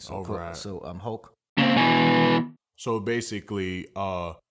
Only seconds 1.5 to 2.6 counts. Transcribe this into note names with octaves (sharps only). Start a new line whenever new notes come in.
C#3 A#3 C4
B2 E3 B4 G#5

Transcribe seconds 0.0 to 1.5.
So, All cool. right. so um, Hulk.